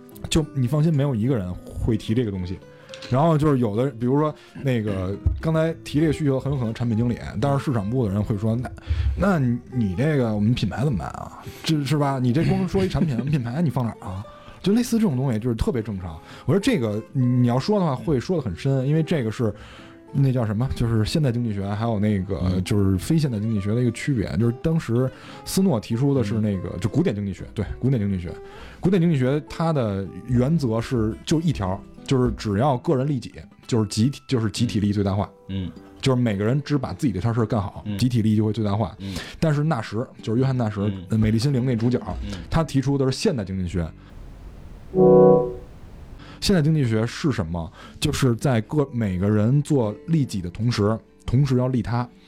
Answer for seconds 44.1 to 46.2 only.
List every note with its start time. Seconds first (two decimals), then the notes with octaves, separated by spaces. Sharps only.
44.94 D#3 F#3 C#4 F#4 B4